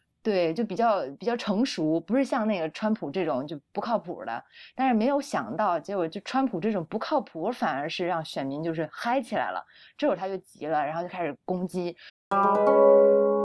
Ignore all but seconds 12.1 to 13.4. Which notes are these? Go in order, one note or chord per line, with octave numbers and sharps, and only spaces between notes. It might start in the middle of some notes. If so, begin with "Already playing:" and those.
G3
G#3
B4
C#4